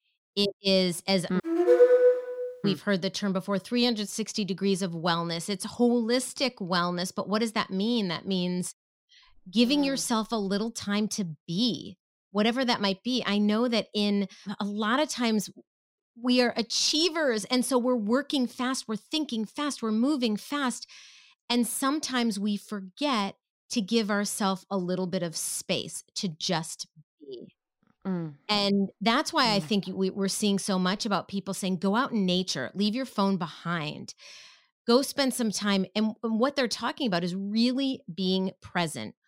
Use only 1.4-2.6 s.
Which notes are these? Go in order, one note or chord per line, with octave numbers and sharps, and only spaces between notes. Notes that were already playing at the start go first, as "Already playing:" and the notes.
E4
F4
B4
B4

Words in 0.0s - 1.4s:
It is, as Mm.